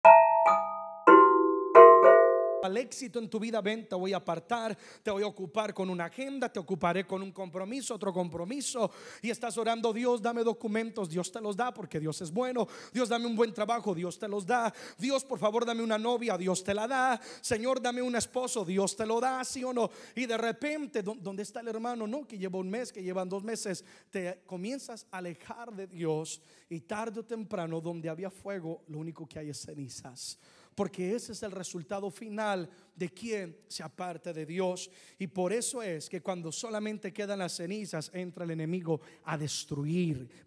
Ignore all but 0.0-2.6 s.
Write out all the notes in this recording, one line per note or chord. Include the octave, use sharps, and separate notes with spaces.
E5 A5 A#5
G#5 D#6
E4 F#4 G4 B4 C6
F#4 G#4 A#4 E5 G5 C6
G#4 C5 E5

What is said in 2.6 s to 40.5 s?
al éxito en tu vida, ven, te voy a apartar, te voy a ocupar con una agenda, te ocuparé con un compromiso, otro compromiso. Y estás orando, Dios, dame documentos, Dios te los da porque Dios es bueno. Dios, dame un buen trabajo, Dios te los da. Dios, por favor, dame una novia, Dios te la da. Señor, dame un esposo, Dios te lo da, sí o no. Y de repente, ¿dónde está el hermano? No, que lleva un mes, que llevan dos meses. Te comienzas a alejar de Dios y tarde o temprano, donde había fuego, lo único que hay es cenizas porque ese es el resultado final de quien se aparte de Dios. Y por eso es que cuando solamente quedan las cenizas, entra el enemigo a destruir,